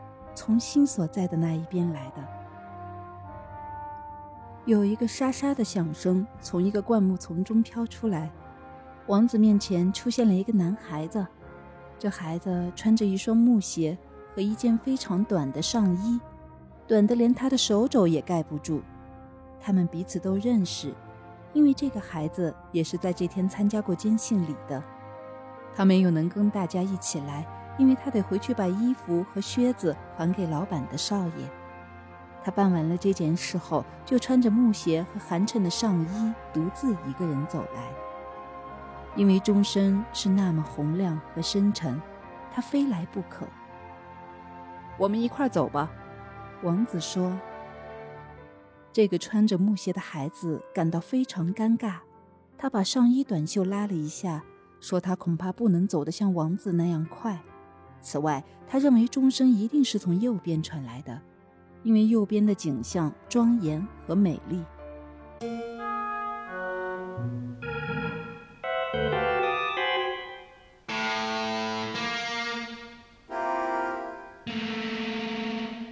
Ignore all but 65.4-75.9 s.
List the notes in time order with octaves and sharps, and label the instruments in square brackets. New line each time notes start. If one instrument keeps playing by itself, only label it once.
[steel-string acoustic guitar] A#3
[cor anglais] G#4
[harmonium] F#3 [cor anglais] F#4
[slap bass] A#2 B3
[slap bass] D2 [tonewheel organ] A#4 G#5
[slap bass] E3 G#3 B3
A1
[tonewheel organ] C5 E5 F#5
D2 A3 B4 C5 F#5 G6
F#4 G4 B4 F5 G5 A5
A5 D6 D#6
F#4 C5 G5 G#5 B5 C6
[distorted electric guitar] A2
A#3
[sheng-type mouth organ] A#3 C4 E4 F4 G4 A#4
[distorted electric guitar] A3 A#3